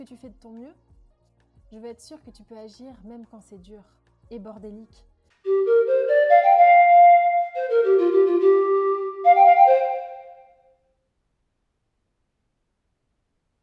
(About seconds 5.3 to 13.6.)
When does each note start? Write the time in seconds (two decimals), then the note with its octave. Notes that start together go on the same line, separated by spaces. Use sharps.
5.44 G4
5.65 A#4
5.86 C5
6.07 D5
6.29 F5
6.42 G5
6.57 F5
7.55 C5
7.69 A#4
7.83 G4
7.97 F4
8.12 G4
8.25 F4
8.40 G4
9.24 F5
9.35 G5
9.45 F5
9.55 G5
9.66 C5